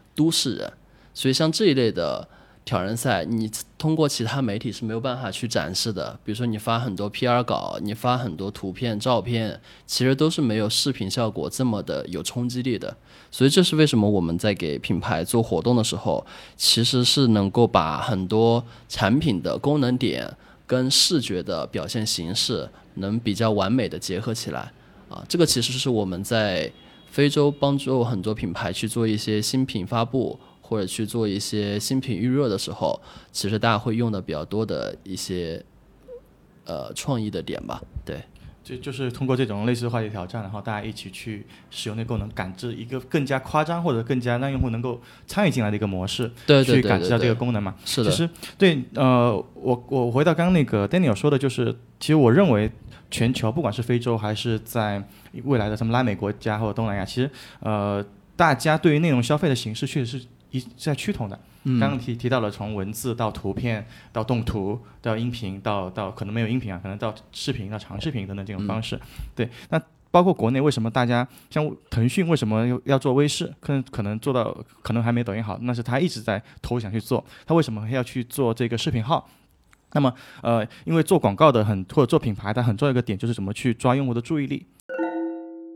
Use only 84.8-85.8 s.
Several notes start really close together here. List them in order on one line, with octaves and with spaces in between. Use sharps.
C5 B4 E4 F5